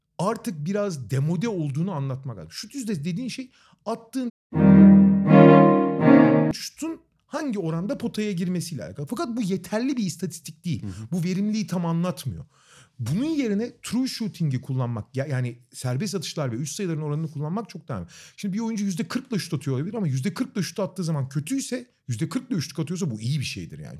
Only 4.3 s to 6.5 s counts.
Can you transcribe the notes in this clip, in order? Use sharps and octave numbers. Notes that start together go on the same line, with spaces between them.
F2 D#3 G3
D#3 G3 C#4 F4
C3 D#3 A#3 C#4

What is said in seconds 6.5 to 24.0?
şutun hangi oranda potaya girmesiyle alakalı. Fakat bu yeterli bir istatistik değil. Bu verimliliği tam anlatmıyor. Bunun yerine true shooting'i kullanmak ya- yani serbest atışlar ve üst sayıların oranını kullanmak çok daha önemli. Şimdi bir oyuncu %40'la şut atıyor olabilir ama %40'la şut attığı zaman kötüyse %40'la şut atıyorsa bu iyi bir şeydir yani